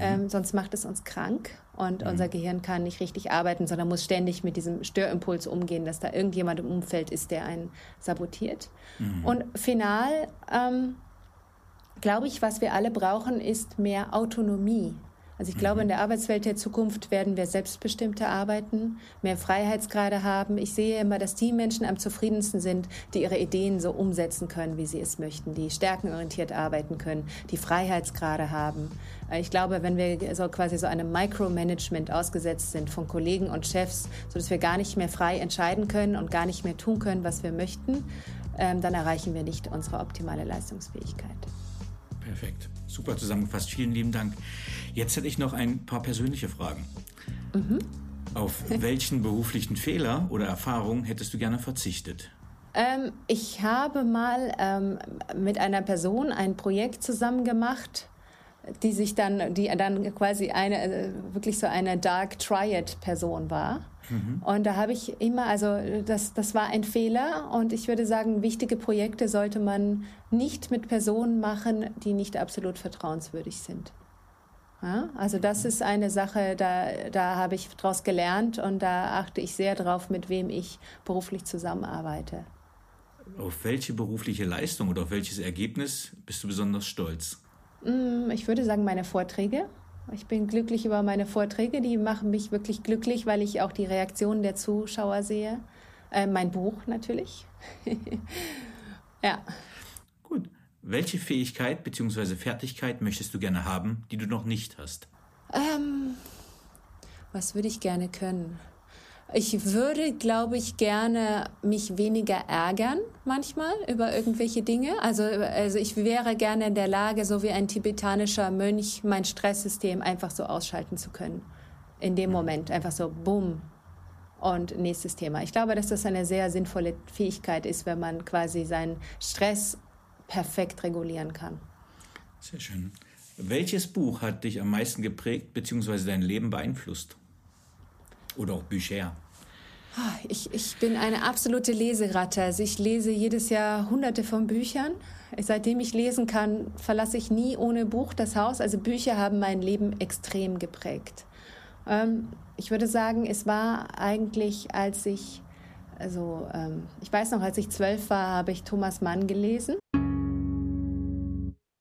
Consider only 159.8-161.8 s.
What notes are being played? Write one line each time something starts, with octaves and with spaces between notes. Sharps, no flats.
C#2 F#2 C#3 C#4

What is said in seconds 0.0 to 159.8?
Ähm, sonst macht es uns krank und mhm. unser Gehirn kann nicht richtig arbeiten, sondern muss ständig mit diesem Störimpuls umgehen, dass da irgendjemand im Umfeld ist, der einen sabotiert. Mhm. Und final ähm, glaube ich, was wir alle brauchen, ist mehr Autonomie. Also ich glaube, mhm. in der Arbeitswelt der Zukunft werden wir selbstbestimmter arbeiten, mehr Freiheitsgrade haben. Ich sehe immer, dass die Menschen am zufriedensten sind, die ihre Ideen so umsetzen können, wie sie es möchten, die stärkenorientiert arbeiten können, die Freiheitsgrade haben. Ich glaube, wenn wir so quasi so einem Micromanagement ausgesetzt sind von Kollegen und Chefs, so dass wir gar nicht mehr frei entscheiden können und gar nicht mehr tun können, was wir möchten, ähm, dann erreichen wir nicht unsere optimale Leistungsfähigkeit. Perfekt. Super zusammengefasst. Vielen lieben Dank. Jetzt hätte ich noch ein paar persönliche Fragen. Mhm. Auf welchen beruflichen Fehler oder Erfahrungen hättest du gerne verzichtet? Ähm, ich habe mal ähm, mit einer Person ein Projekt zusammen gemacht, die sich dann, die dann quasi eine, äh, wirklich so eine Dark Triad Person war. Mhm. Und da habe ich immer, also das, das war ein Fehler und ich würde sagen, wichtige Projekte sollte man nicht mit Personen machen, die nicht absolut vertrauenswürdig sind. Ja, also das ist eine Sache, da, da habe ich daraus gelernt und da achte ich sehr drauf, mit wem ich beruflich zusammenarbeite. Auf welche berufliche Leistung oder auf welches Ergebnis bist du besonders stolz? Mm, ich würde sagen, meine Vorträge. Ich bin glücklich über meine Vorträge, die machen mich wirklich glücklich, weil ich auch die Reaktionen der Zuschauer sehe. Äh, mein Buch natürlich. ja. Gut. Welche Fähigkeit bzw. Fertigkeit möchtest du gerne haben, die du noch nicht hast? Ähm, was würde ich gerne können? Ich würde, glaube ich, gerne mich weniger ärgern manchmal über irgendwelche Dinge. Also, also ich wäre gerne in der Lage, so wie ein tibetanischer Mönch, mein Stresssystem einfach so ausschalten zu können. In dem Moment einfach so, bumm. Und nächstes Thema. Ich glaube, dass das eine sehr sinnvolle Fähigkeit ist, wenn man quasi seinen Stress perfekt regulieren kann. Sehr schön. Welches Buch hat dich am meisten geprägt bzw. dein Leben beeinflusst? Oder auch Bücher? Ah, ich, ich bin eine absolute Leseratte. Also ich lese jedes Jahr hunderte von Büchern. Seitdem ich lesen kann, verlasse ich nie ohne Buch das Haus. Also Bücher haben mein Leben extrem geprägt. Ähm, ich würde sagen, es war eigentlich, als ich also ähm, ich weiß noch, als ich zwölf war, habe ich Thomas Mann gelesen.